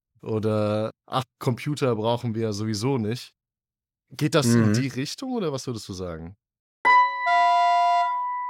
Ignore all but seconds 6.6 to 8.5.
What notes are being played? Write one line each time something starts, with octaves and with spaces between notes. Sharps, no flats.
B5
F5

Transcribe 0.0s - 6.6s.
oder ach, Computer brauchen wir ja sowieso nicht. Geht das mhm. in die Richtung oder was würdest du sagen?